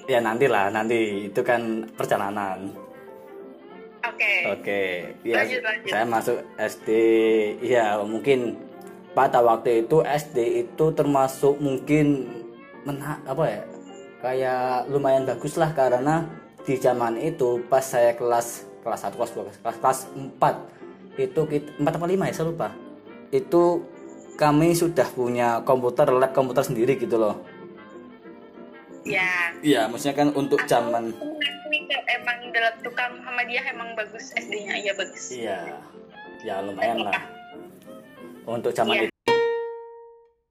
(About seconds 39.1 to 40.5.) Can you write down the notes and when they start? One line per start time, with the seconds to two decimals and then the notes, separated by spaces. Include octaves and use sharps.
39.28 A#4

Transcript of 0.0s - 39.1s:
ya nantilah nanti itu kan perjalanan Oke. Oke, ya Lanjut, lanjut. saya masuk SD. Iya, mungkin pada waktu itu SD itu termasuk mungkin mena apa ya? Kayak lumayan bagus lah karena di zaman itu pas saya kelas kelas 1 kelas 2 kelas kelas 4 itu kita 4 apa 5 ya saya lupa. Itu kami sudah punya komputer lab komputer sendiri gitu loh. Ya. Iya maksudnya kan untuk zaman ini emang dalam tukang Muhammadiyah emang bagus SD-nya iya bagus. Iya. Ya lumayan lah. Untuk zaman Iya.